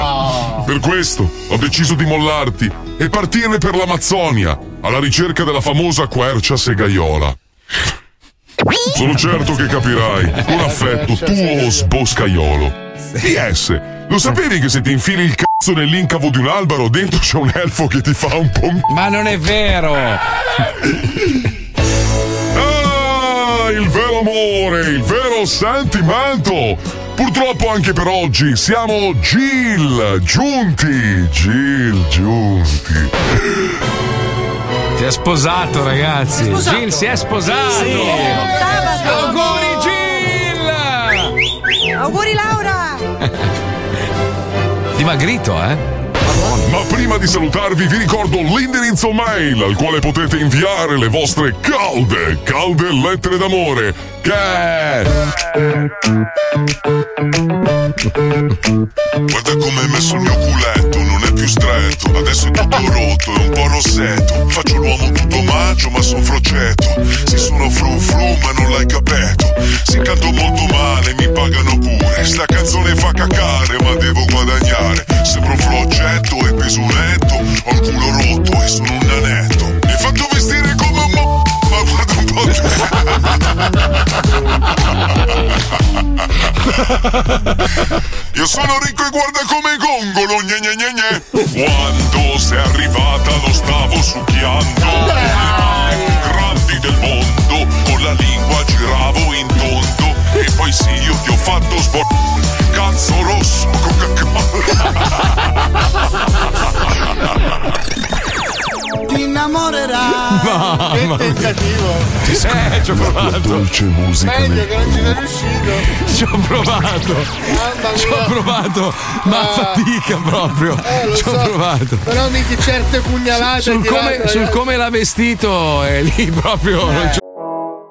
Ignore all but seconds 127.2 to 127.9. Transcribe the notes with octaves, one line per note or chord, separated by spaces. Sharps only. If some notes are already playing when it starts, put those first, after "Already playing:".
Already playing: F#2
E3 G#3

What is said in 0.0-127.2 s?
Oh. Per questo ho deciso di mollarti e partire per l'Amazzonia, alla ricerca della famosa quercia segaiola. Sono certo che capirai, con affetto, tuo sboscaiolo. PS, lo sapevi che se ti infili il cazzo nell'incavo di un albero dentro c'è un elfo che ti fa un po'... Ma non è vero! Ah, il vero amore, il vero sentimento. Purtroppo anche per oggi siamo Gil, giunti, Gil, giunti. Si è sposato, ragazzi. sposato? Gil si è sposato. Sì. Sabato. Auguri, Gil! Auguri Laura! Dimagrito, eh? Ma prima di salutarvi vi ricordo l'indirizzo mail al quale potete inviare le vostre calde, calde lettere d'amore. Che. Guarda come messo il mio culetto, non è più stretto, adesso è tutto rotto, è un po' rossetto. Faccio l'uomo tutto maggio, ma son frocetto. Si sono fru fru, ma non l'hai capito. Si canto molto male, mi pagano pure. Sta canzone fa cacare, ma devo guadagnare. Sembro un floggetto e peso un netto. Ho il culo rotto e sono un nanetto. Mi fatto vestire come Io sono ricco e guarda come gongolo, gne gne gne gne. Quando sei arrivata lo stavo succhiando. Le mani grandi del mondo, con la lingua giravo in tondo. E poi sì, io ti ho fatto sbor... Cazzo rosso. Ti innamorerai. No, che tentativo. Eh, ci ho provato. Dolce musica Meglio che non ci sei riuscito. Ci ho provato. Mamma Ci ho provato, ma Ah. fatica proprio. Eh, Ci ho so. provato. Però mica certe pugnalate Sul come, sul come l'ha vestito eh, lì proprio non ce